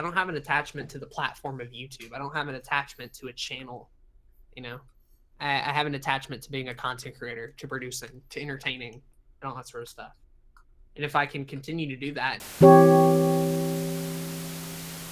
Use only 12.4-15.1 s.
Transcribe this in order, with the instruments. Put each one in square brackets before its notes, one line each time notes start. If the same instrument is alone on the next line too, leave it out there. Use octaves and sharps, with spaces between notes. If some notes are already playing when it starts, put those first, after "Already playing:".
[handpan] E3 C4 G4 C#5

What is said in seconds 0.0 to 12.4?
don't have an attachment to the platform of YouTube. I don't have an attachment to a channel. You know, I, I have an attachment to being a content creator, to producing, to entertaining, and all that sort of stuff. And if I can continue to do that